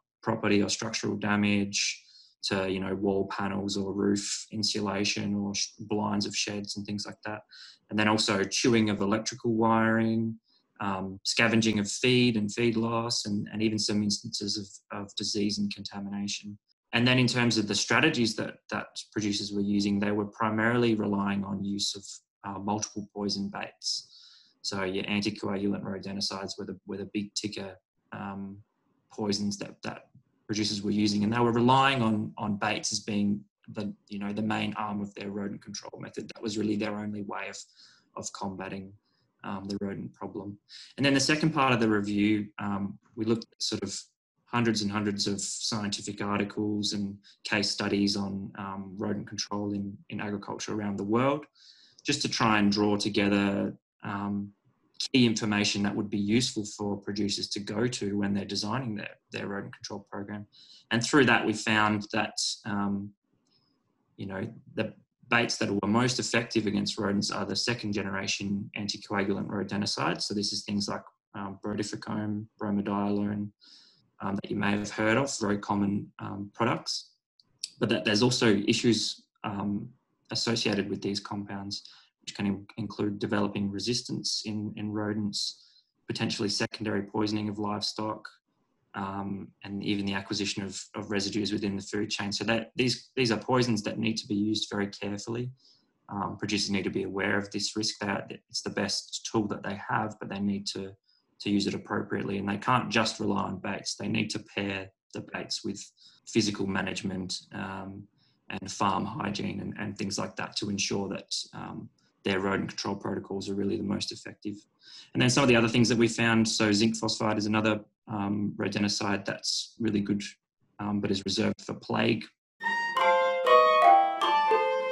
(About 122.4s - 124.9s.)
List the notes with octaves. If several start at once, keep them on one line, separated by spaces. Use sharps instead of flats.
A#5
C5 F5 A5 C6
B4 D#5 C6 C#6
E4 F5 G5
D5 A5 C6 D6
A4 C5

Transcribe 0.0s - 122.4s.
property or structural damage to, you know, wall panels or roof insulation or sh- blinds of sheds and things like that. And then also chewing of electrical wiring, um, scavenging of feed and feed loss, and, and even some instances of, of disease and contamination. And then in terms of the strategies that, that producers were using, they were primarily relying on use of uh, multiple poison baits. So your anticoagulant rodenticides were the, were the big ticker um, poisons that, that producers were using, and they were relying on, on baits as being the you know the main arm of their rodent control method. That was really their only way of of combating um, the rodent problem. And then the second part of the review, um, we looked at sort of hundreds and hundreds of scientific articles and case studies on um, rodent control in, in agriculture around the world, just to try and draw together um, key information that would be useful for producers to go to when they're designing their, their rodent control program. And through that, we found that, um, you know, the baits that were most effective against rodents are the second generation anticoagulant rodenticides. So this is things like um, bromadiolone, um, that you may have heard of, very common um, products, but that there's also issues um, associated with these compounds, which can in- include developing resistance in, in rodents, potentially secondary poisoning of livestock, um, and even the acquisition of, of residues within the food chain. So that these these are poisons that need to be used very carefully. Um, producers need to be aware of this risk. That it's the best tool that they have, but they need to to use it appropriately. And they can't just rely on baits, they need to pair the baits with physical management um, and farm hygiene and, and, things like that to ensure that um, their rodent control protocols are really the most effective. And then some of the other things that we found so, zinc phosphide is another um, rodenticide that's really good um, but is reserved for plague